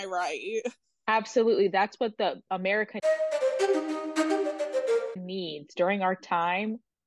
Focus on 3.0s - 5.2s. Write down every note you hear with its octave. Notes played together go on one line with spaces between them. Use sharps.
D#5
D5
C5
G4
D#4
D#4
D#4
G4
D5
D5
C5
A#4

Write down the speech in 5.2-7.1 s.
needs during our time